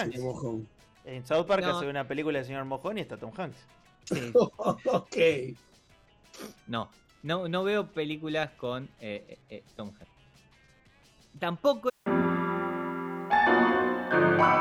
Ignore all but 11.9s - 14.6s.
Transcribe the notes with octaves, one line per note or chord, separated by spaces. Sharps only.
F2 G3
F#5 G#5 A5 A6
F#3 A#3 B3 D#4 F4 F#4
C5
G#1 D3 F3 D#4 F#6 G6
F#5 G5 B5 C#6 D6 E6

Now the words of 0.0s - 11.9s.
Hanks. mojón? En South Park No. hace una película del señor Mojón y está Tom Hanks. Sí, ok. No, no, no veo películas con eh, eh, eh, Tom Hanks. Tampoco